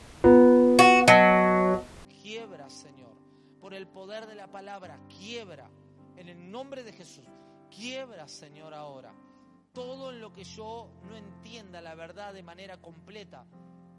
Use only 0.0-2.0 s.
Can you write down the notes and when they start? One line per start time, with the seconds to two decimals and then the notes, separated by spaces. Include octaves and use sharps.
0.24 B3 F4
0.79 F#4
1.08 F#3 D#5 A5 A#6